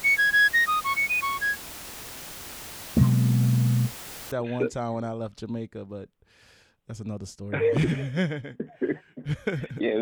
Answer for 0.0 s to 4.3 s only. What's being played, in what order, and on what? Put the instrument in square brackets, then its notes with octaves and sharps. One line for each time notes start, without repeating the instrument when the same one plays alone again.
[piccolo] C#7
G#6
G#6
A#6
D#6
C#6
C#7
D#7
C#6
G#6
[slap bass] B2 F#3 G#3 A#3